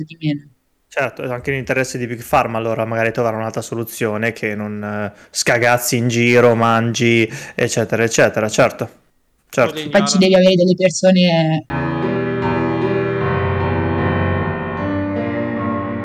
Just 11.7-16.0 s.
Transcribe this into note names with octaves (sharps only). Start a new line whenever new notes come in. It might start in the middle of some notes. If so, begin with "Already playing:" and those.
Already playing: E2 C#3
B2 G3
E2
G3
F#1
E2
F#1 F#2
F#1 F#2
G2 D4
A#2 A#3
G2 A#2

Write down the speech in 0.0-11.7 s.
di meno. Certo, è anche l'interesse di Big Pharma allora magari trovare un'altra soluzione che non eh, scagazzi in giro, mangi, eccetera, eccetera, certo. Certo, Poi ci devi avere delle persone